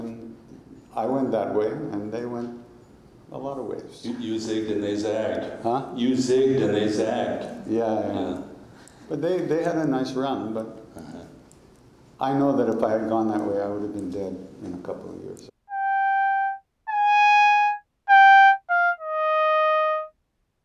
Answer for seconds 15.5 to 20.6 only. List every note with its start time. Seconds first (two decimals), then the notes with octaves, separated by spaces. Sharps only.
15.70 G5
16.89 G#5
18.10 G5
18.70 F5
19.00 D#5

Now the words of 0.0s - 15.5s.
And I went that way, and they went a lot of ways. You, you zigged and they zagged. Huh? You zigged and they zagged. Yeah, yeah. Yeah. But they, they had a nice run, but uh-huh. I know that if I had gone that way, I would have been dead in a couple of years.